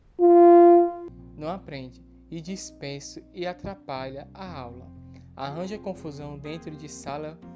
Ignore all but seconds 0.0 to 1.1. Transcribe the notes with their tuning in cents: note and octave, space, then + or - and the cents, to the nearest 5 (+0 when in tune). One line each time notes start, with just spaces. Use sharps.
F4 -15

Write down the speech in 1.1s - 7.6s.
não aprende e dispensa e atrapalha a aula arranja confusão dentro de sala